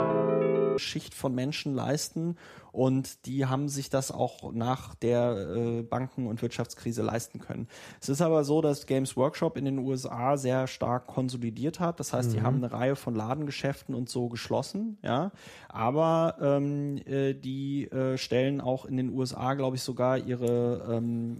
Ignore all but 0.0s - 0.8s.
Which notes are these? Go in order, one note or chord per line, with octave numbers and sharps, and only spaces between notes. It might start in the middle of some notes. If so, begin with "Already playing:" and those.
Already playing: C3 E3 A3
G#4
A4
G4
G#4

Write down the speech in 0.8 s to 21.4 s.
Schicht von Menschen leisten. Und die haben sich das auch nach der äh, Banken- und Wirtschaftskrise leisten können. Es ist aber so, dass Games Workshop in den USA sehr stark konsolidiert hat. Das heißt, die haben eine Reihe von Ladengeschäften und so geschlossen, ja. Aber ähm, äh, die äh, stellen auch in den USA, glaube ich, sogar ihre ähm,